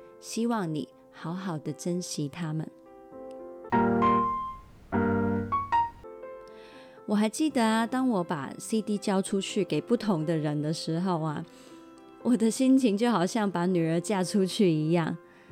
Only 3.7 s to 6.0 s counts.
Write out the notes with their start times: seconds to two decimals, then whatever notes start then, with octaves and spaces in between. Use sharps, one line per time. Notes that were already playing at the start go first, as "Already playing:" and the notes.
3.72 A#2 G3 A#3 A#5
4.02 C6
4.92 G2 G3 A#3
5.52 C#6
5.72 A#5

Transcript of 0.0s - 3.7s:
希望你好好的珍惜它们。